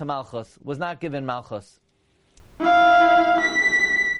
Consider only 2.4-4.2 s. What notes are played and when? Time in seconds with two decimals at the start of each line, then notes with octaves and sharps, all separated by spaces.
2.60 E4 F5
3.40 B6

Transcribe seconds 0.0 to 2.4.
to Malchus, was not given Malchus.